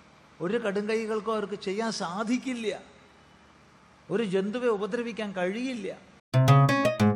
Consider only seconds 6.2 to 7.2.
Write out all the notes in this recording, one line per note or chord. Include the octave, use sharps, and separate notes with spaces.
C3
C#3
C#4
D#5
G#2